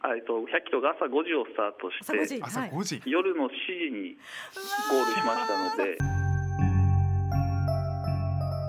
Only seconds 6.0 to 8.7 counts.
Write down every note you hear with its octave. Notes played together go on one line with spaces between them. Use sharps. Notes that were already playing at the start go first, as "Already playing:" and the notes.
Already playing: G1 F#2 C#3 G5
G1 F#2 C#3
G1 F#2 C#3 F5
E5
G1 F#2 C#3 E5
D#5
E5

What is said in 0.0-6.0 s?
えっと100キロが朝5時をスタートして朝5時、夜の7時に ゴールしましたので。